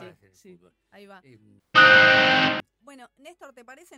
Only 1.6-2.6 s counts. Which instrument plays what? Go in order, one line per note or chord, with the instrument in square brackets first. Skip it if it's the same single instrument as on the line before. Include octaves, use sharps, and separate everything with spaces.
[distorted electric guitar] C4 D#4 [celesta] D#6 F#6